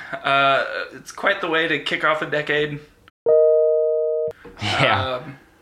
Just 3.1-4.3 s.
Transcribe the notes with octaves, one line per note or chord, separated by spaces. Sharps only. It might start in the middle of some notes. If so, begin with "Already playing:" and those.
A#4 D#5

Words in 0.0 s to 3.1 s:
uh, it's quite the way to kick off a decade.